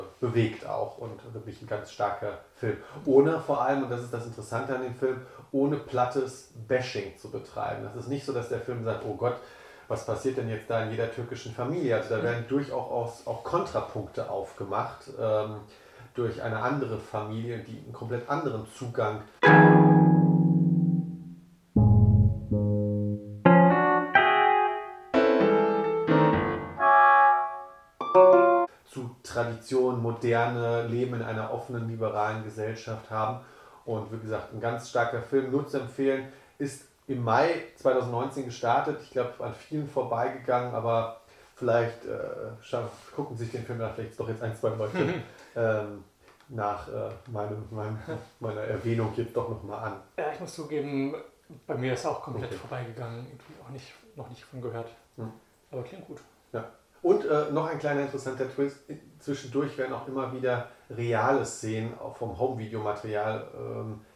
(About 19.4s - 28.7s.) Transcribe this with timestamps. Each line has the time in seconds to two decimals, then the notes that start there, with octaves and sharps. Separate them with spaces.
19.43 F2 D#3 G#4 B4
21.76 F#1 E2 A2 G#3
22.51 G#2
23.45 F3 C#4
23.70 D4 F#4
24.15 F#4 G#4 E5 G5
25.14 C4 C#4 E4 A4 B4
25.40 E3 G3 G#3 A4
25.84 A4
26.07 D#3 E3 A3 C4 D4 A#4
26.33 G1
26.79 C#4 F#4 E5 G#5 D6
28.01 D6
28.15 F#3
28.33 F4